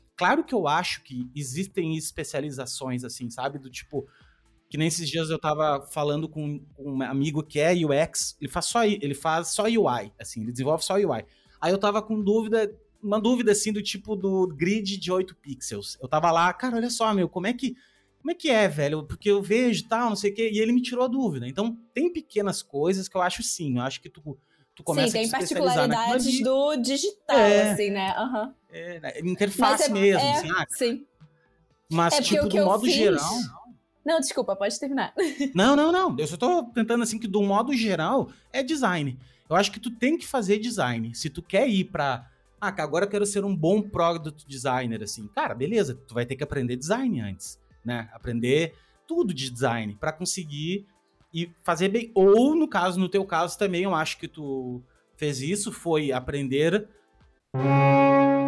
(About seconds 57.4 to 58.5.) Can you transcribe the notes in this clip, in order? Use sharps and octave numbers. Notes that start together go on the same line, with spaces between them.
C3
C#3 C#4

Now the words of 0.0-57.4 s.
Claro que eu acho que existem especializações, assim, sabe? Do tipo, que nesses dias eu tava falando com, com um amigo que é UX, ele faz só, ele faz só UI, assim, ele desenvolve só UI. Aí eu tava com dúvida, uma dúvida assim do tipo do grid de 8 pixels. Eu tava lá, cara, olha só, meu, como é que como é que é, velho? Porque eu vejo tal, não sei o quê, e ele me tirou a dúvida. Então, tem pequenas coisas que eu acho sim, eu acho que tu, tu começa sim, a te particularidades do digital, é, assim, né? Uhum. É, né? interface é, mesmo, assim, ah, Sim. Mas, é tipo, do modo fiz... geral... Não, desculpa, pode terminar. Não, não, não. Eu só tô tentando assim que do modo geral é design. Eu acho que tu tem que fazer design. Se tu quer ir pra. Ah, agora eu quero ser um bom product designer, assim. Cara, beleza, tu vai ter que aprender design antes né? Aprender tudo de design para conseguir e fazer bem. Ou, no caso, no teu caso também, eu acho que tu fez isso, foi aprender